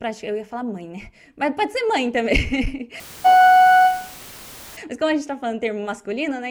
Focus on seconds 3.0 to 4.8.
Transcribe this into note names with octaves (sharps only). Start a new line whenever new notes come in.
F#5